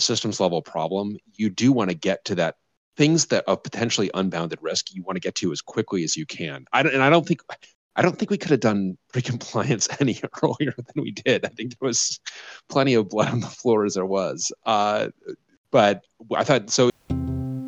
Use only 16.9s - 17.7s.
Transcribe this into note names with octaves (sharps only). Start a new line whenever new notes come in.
E2 C3 C4
C3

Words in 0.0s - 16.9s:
systems level problem, you do want to get to that things that of potentially unbounded risk you want to get to as quickly as you can. I don't, and I don't think I don't think we could have done pre-compliance any earlier than we did. I think there was plenty of blood on the floor as there was. Uh, but I thought so.